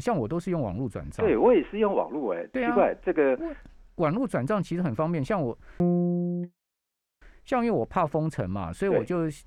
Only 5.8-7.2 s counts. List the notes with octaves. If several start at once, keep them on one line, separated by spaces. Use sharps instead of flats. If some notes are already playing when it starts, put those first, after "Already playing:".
Already playing: F3